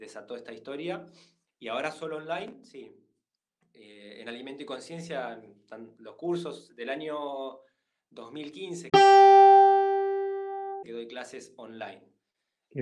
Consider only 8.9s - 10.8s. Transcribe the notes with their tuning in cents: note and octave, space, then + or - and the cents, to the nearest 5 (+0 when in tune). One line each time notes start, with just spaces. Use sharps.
G4 +0